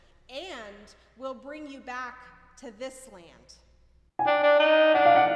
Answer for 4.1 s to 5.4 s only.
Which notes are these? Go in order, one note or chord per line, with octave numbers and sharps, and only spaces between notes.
G#5
D4 G5
D4
D#4
D4 F#5
F5
F#5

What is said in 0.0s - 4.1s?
and will bring you back to this land.